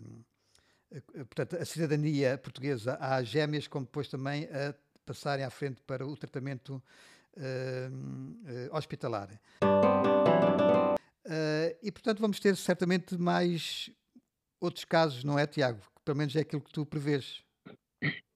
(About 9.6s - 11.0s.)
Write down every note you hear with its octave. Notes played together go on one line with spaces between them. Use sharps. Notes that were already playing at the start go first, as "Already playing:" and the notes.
G2 D4
B3 C4
G2 D4
E3 F#3 E4
D4
G2
D4
B3
C4